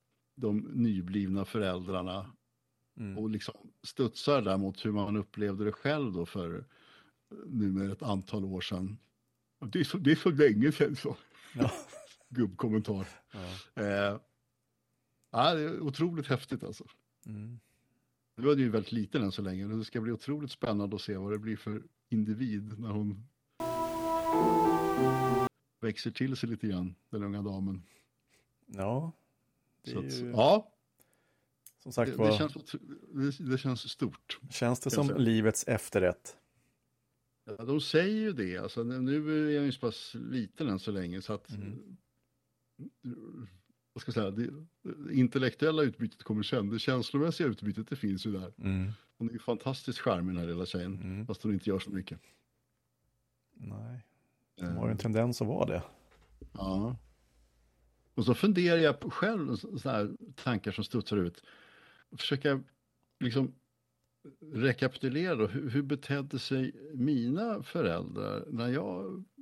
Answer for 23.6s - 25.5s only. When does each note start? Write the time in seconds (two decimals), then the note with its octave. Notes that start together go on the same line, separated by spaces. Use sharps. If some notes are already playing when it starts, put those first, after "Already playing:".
Already playing: B2 E4
24.01 E4
24.33 E3 A4
24.41 F3
24.49 E3
24.65 E3 G4
24.97 C3
25.29 B2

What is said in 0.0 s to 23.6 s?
de nyblivna föräldrarna Mm. och liksom studsar där mot hur man upplevde det själv då för eh, nu med ett antal år sedan. Det är så, det är så länge sedan så. Ja. Gubbkommentar. Ja. Eh, ja, det är otroligt häftigt alltså. Mm. Nu är det ju väldigt liten än så länge. men Det ska bli otroligt spännande att se vad det blir för individ när hon